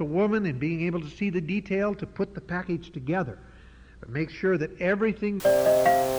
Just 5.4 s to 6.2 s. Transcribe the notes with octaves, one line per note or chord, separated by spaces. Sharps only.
C3 D5
D#5
F5